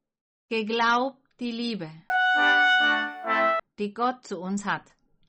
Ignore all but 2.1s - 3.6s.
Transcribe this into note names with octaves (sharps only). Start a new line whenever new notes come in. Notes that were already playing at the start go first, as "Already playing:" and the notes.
Already playing: F#5
B3 D4 G4
A3 D4 F#4
A3 C4 E4 E5